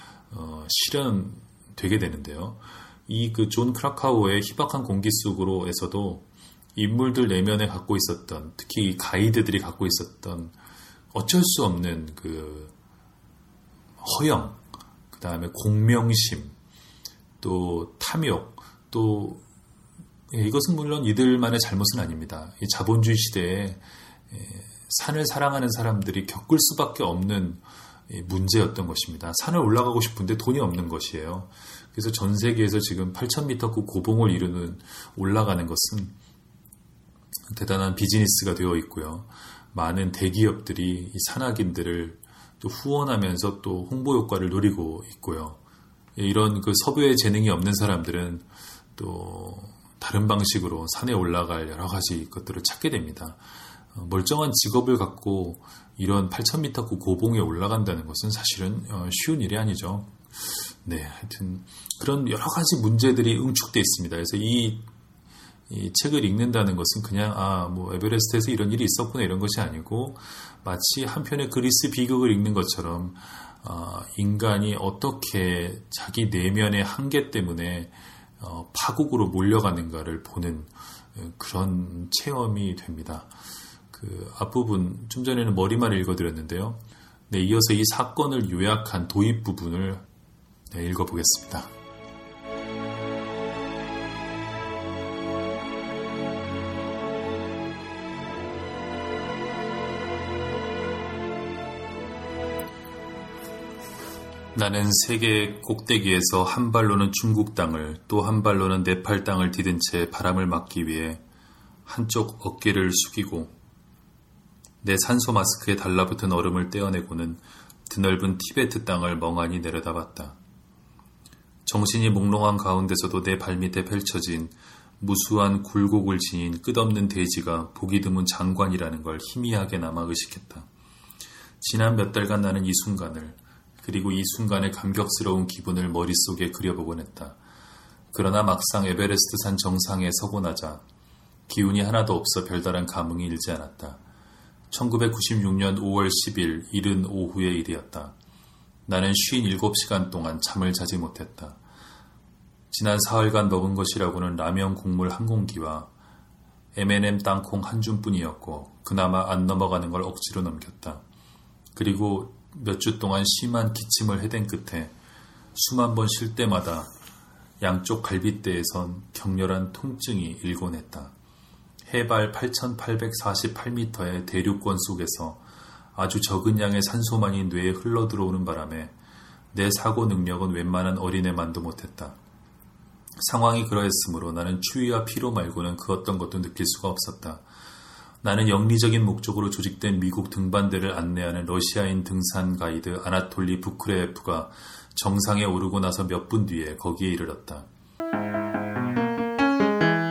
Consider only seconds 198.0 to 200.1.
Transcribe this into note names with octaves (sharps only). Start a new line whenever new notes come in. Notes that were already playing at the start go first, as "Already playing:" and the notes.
Already playing: E4
G#2
E4
G#2
B2
A#3
A#3
C#4
G#3
E3